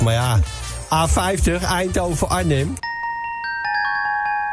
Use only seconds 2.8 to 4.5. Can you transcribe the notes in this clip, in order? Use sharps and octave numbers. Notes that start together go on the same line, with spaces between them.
A#5 A#6
A#5
A#5
G6
G#5 A6
G#6
C#6 G6
G#6
G#5
G#5